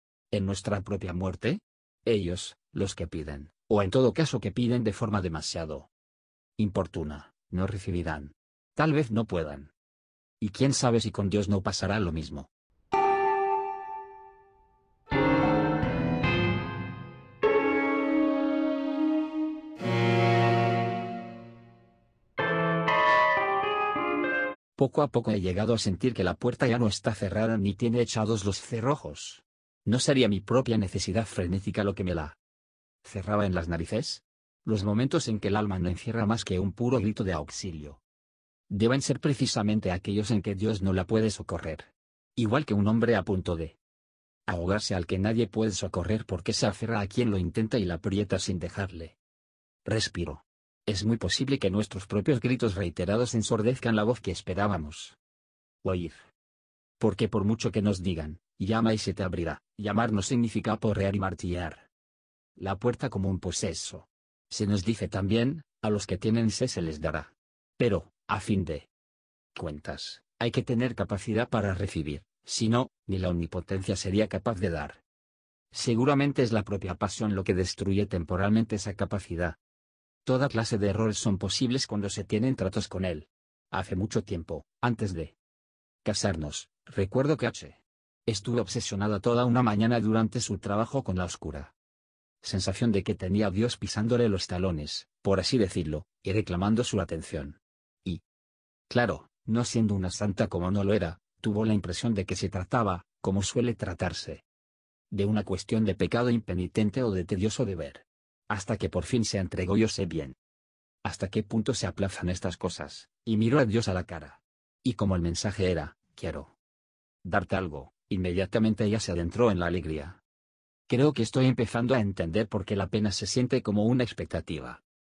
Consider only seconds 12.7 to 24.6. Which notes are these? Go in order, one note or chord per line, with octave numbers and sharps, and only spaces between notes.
G4 A5
F#1 D#3 C#4 D4 G#4 A4 C5
A3 F#5
E2 B2 D#3 C4 B4
G#2 C3 F3 F#3 G#4 C5
C#4 D#4 A4 C#5
A#2 F#3 A#3
E3 A4 C5
C#5 D#5 A5 B5 C6
G4
G#4
D4 F4
C5